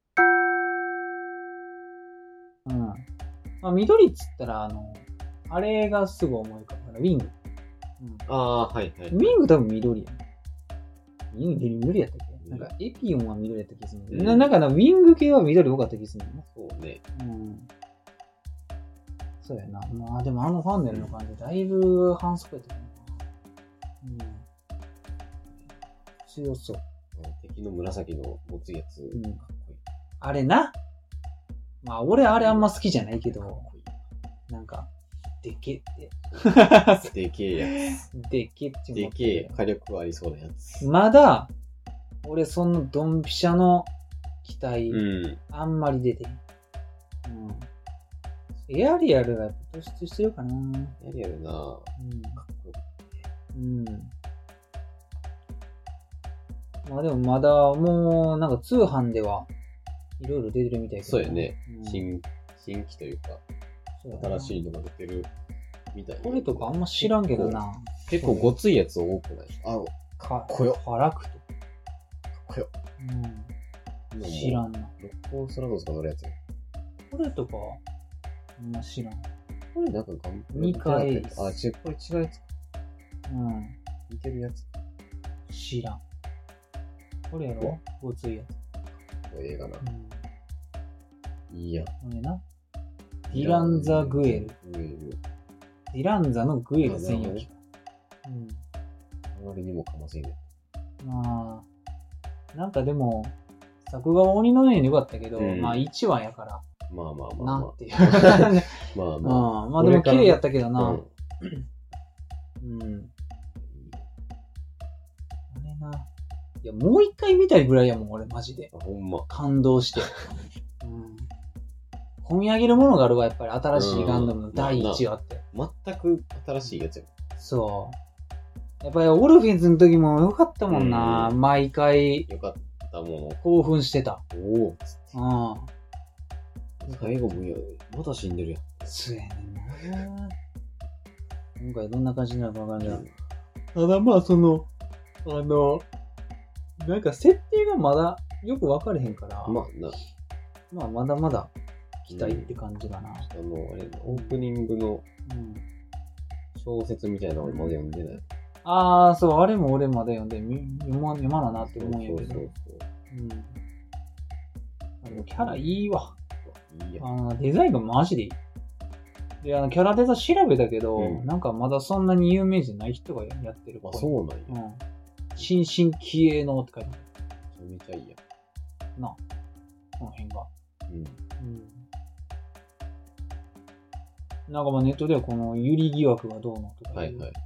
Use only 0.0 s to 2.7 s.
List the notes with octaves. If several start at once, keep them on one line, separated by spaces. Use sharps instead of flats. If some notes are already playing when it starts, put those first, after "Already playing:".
F4 F#5 E6 G6 C#7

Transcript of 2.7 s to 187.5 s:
ん。まあ、緑っつったら、あの、あれがすぐ思い浮かぶから、ウィング。うんああ、はいはい。ウィング多分緑やね。ウィング緑やったっけなんか、エピオンは緑やった気がする、うんな。なんかな、ウィング系は緑多かった気がするね。そうね。うん。そうやな。まあでもあのファンネルの感じ、だいぶ反則やったよな。うん。強そう。敵の紫の持つやつ、んかっこいい。あれな。まあ俺あれあんま好きじゃないけど、いいなんか、でけって。でけえやでけってでけえ火力ありそうなやつ。まだ、俺そのドンピシャの機体、うん。あんまり出てん。うん。エアリアルが突出してるかな。うん。やるやるなかっこようん。まあでもまだもうなんか通販ではいろいろ出てるみたいけど。そうやね。うん新、新規というか、新しいのが出てるみたいなこれとかあんま知らんけどな。結構ごついやつ多くない？あ、かか、こよカラクト。っこよ。うん。知らんな。六甲ストラドスが乗るやつやこれとか、あんま知らん。これなんかガン二回あ、違う、これ違うやつか。うん。似てるやつ。知らん。これやろ？ごついや映画な。つ。うん。いいや。これな。ディランザ・グエル。。グエル。ディランザのグエル専用機か。うん。あまりにもかまずいね。まあ、なんかでも、作画は鬼のように良かったけど、うんまあ1話やから、まあまあまあまなっていう。あ。まあうん、まあ。まあでも綺麗やったけどうな。ん。うん。あれな。いや、もう一回見たいぐらいやもん、俺、マジで。あほんま。感動して。うん。込み上げるものがあるわ、やっぱり。新しいガンダムの第1話って。全く新しいやつやそう。やっぱりオルフェンズの時も良かったもんな。う毎回よかったも興奮してた。の。おお。うん。最後もまだ死んでるやん。そうやねんな。今回どんな感じになるかわからんうんけど。ただまあその、あの、なんか設定がまだよく分かれへんから、まあな、まあまだまだ期待って感じかな。あの、あれ、オープニングのうん。小説みたいなの俺まだ読んでない。ああ、そう、あれも俺まだ読んで、み読ま読まななって思うんやけど。そううん。あでもキャラいいわ。そう。いいや。あのデザインがマジでいい。で、あの、キャラデザ調べたけど、うんなんかまだそんなに有名じゃない人がやってるあ、い。そうなんや。うん。新進気鋭のって書いてあめちゃめちゃいいや。るな。この辺が。うん。うん。なんかまあネットではこのユリ疑惑がどうのとかはいいうはい。